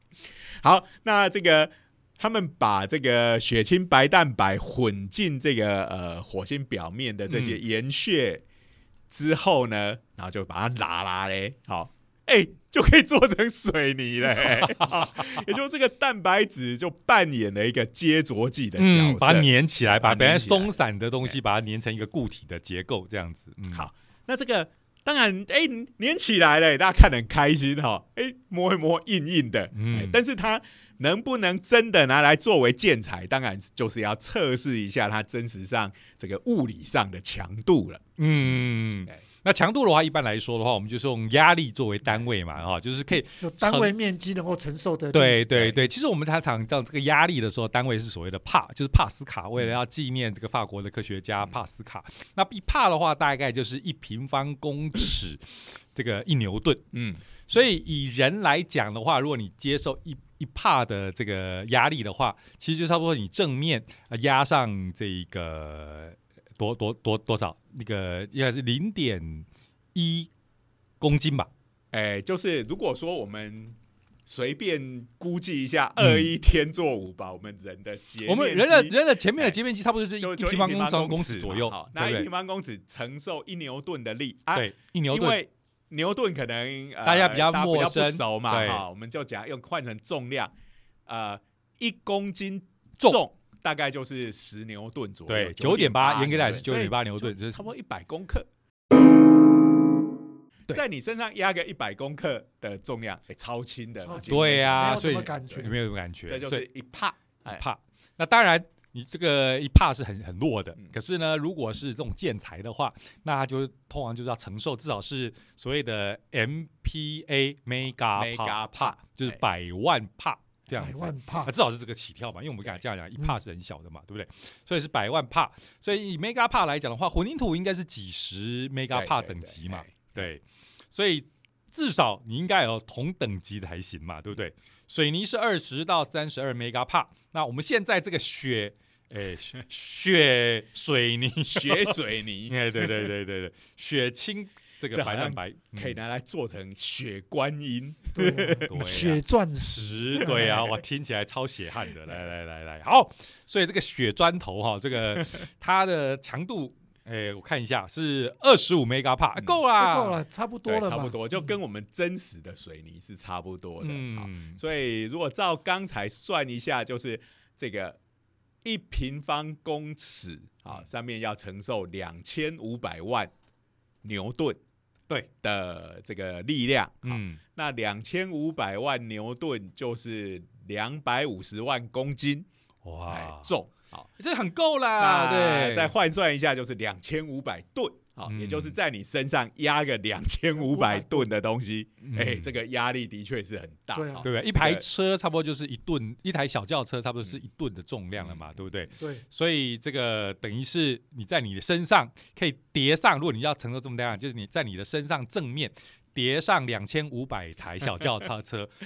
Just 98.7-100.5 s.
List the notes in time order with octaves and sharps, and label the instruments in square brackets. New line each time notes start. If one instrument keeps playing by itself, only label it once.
[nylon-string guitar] C#3 E3 A3 C4 D#4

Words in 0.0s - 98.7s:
好，那这个。他们把这个血清白蛋白混进这个呃火星表面的这些盐屑之后呢，然后就把它拉拉嘞，好，哎，就可以做成水泥嘞。也就这个蛋白质就扮演了一个接着剂的角色，把它粘起来，把本来松散的东西把它粘成一个固体的结构，这样子。好，那这个当然，哎，粘起来了，大家看得很开心哈。哎，摸一摸，硬硬的，嗯，但是它。能不能真的拿来作为建材？当然就是要测试一下它真实上这个物理上的强度了。嗯，那强度的话，一般来说的话，我们就是用压力作为单位嘛，哈，就是可以就单位面积能够承受的。对对对，其实我们常常讲这个压力的时候，单位是所谓的帕，就是帕斯卡。为了要纪念这个法国的科学家帕斯卡，那一帕的话，大概就是一平方公尺，这个一牛顿。嗯，所以以人来讲的话，如果你接受一一帕的这个压力的话，其实就差不多你正面压上这个多多多多少那个应该是零点一公斤吧？哎，就是如果说我们随便估计一下，二一天作五吧，我们人的截我们人的人的前面的截面积差不多是一平方公尺左右，那一平方公尺承受一牛顿的力，对，一牛顿。牛顿可能大家比较陌生不熟嘛，哈，我们就讲用换成重量，呃，一公斤重大概就是十牛顿左右，对，九点八，严格来是九点八牛顿，就是差不多一百公克，